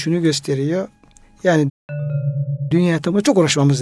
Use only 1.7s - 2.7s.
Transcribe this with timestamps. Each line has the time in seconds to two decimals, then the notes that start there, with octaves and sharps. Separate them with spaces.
1.89 D3
1.99 B2
2.10 C#3